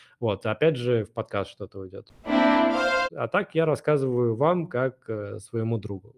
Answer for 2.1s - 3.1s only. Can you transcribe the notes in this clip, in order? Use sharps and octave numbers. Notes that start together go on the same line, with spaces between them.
A#3 C4 D4 E4
C5 F5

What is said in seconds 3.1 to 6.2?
А так я рассказываю вам как э, своему другу.